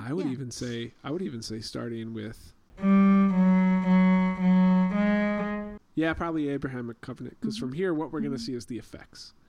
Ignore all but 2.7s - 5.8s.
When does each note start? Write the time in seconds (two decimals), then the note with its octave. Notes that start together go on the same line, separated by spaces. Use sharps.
2.81 G3
3.34 F#3
3.88 F#3
4.41 F#3
4.95 G#3